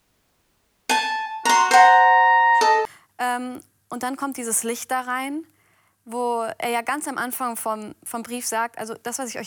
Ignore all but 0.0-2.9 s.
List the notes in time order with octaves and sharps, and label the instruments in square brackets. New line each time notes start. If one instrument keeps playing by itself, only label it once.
[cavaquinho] G#5 A5
[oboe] F#4 [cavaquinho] A#5 C6
[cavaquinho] C5 F#5 [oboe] A#5
[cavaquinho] A4 [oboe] D#5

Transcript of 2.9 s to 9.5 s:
Ähm, und dann kommt dieses Licht da rein, wo er ja ganz am Anfang vom, vom Brief sagt, also das, was ich euch